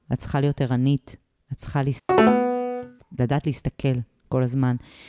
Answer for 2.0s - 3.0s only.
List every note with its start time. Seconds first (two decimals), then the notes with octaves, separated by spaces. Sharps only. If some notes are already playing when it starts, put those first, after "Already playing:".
2.09 F#4
2.18 A3
2.27 B3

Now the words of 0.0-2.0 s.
את צריכה להיות ערנית, את צריכה